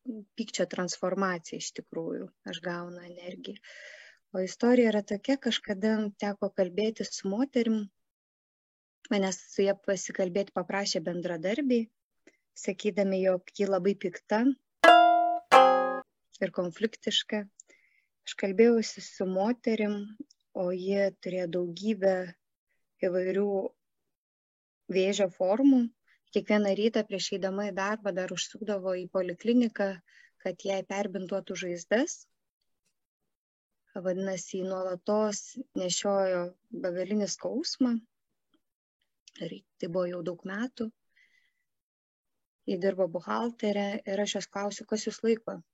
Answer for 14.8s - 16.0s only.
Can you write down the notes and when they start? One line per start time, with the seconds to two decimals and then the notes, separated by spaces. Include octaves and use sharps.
14.84 E4 F5
15.52 F#3 C4 G#4 C5